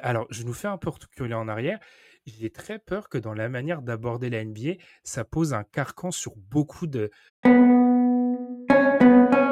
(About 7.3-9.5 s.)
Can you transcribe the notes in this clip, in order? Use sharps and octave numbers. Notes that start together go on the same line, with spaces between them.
B3
C#4
B3
C#4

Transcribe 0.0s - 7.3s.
Alors, je nous fais un peu reculer en arrière. J'ai très peur que dans la manière d'aborder la NBA, ça pose un carcan sur beaucoup de,